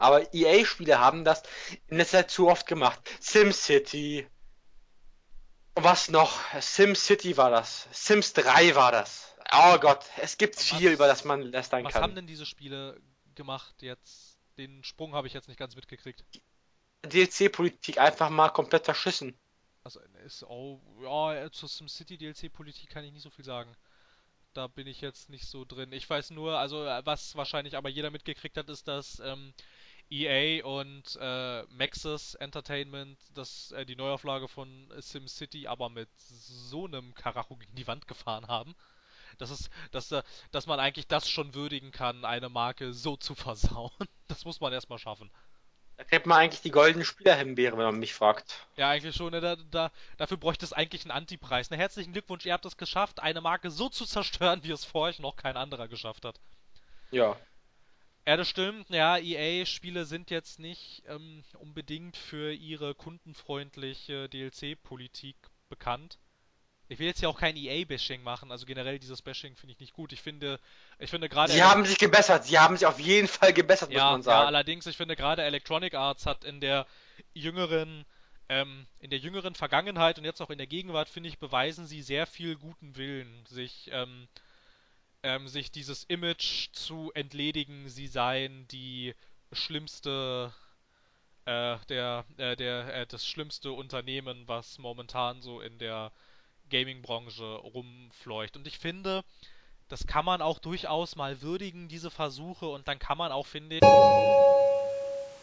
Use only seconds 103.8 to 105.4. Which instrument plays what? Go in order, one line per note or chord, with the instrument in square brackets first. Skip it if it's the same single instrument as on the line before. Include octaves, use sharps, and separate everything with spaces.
[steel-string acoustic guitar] C#5 G#5